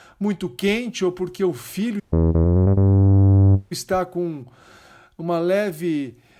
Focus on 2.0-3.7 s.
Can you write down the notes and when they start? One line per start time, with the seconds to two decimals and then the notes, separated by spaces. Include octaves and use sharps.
2.12 E2
2.34 E2
2.45 F2
2.56 F#2
2.67 G2
2.77 G2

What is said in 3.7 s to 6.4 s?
está com uma leve,